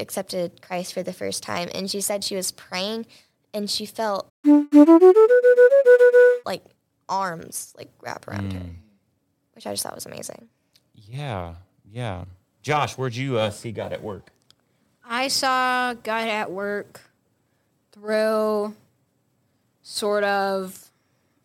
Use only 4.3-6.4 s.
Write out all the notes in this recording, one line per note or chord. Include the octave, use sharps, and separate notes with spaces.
D4
D4
E4
F#4
A4
B4
B4
B4
C#5
B4
B4
B4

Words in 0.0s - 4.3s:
accepted christ for the first time and she said she was praying and she felt